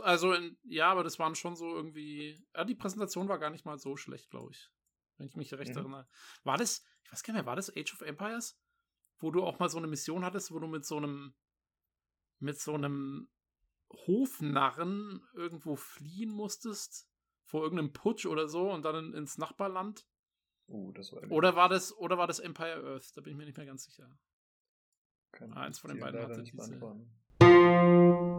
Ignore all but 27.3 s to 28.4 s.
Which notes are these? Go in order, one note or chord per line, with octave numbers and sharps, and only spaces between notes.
F3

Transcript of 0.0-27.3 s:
Also, in, ja, aber das waren schon so irgendwie. Ja, die Präsentation war gar nicht mal so schlecht, glaube ich. Wenn ich mich recht Mhm. erinnere. War das, ich weiß gar nicht mehr, war das Age of Empires? Wo du auch mal so eine Mission hattest, wo du mit so einem, mit so einem Hofnarren irgendwo fliehen musstest? Vor irgendeinem Putsch oder so und dann in, ins Nachbarland? Uh, das war Oder war das, oder war das Empire Earth? Da bin ich mir nicht mehr ganz sicher. Kann Ah, eins von den beiden hatte diese-.